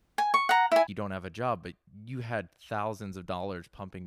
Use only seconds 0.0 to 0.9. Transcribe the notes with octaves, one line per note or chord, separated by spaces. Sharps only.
G#5
C#6
F#5 A#5
E4 G#5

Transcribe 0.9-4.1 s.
you don't have a job but you had thousands of dollars pumping